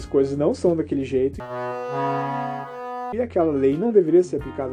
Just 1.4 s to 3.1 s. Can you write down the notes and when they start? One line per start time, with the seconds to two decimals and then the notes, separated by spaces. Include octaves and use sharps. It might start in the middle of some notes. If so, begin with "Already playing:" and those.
Already playing: B2
1.52 B3
1.89 C#3
2.25 B3
2.63 B3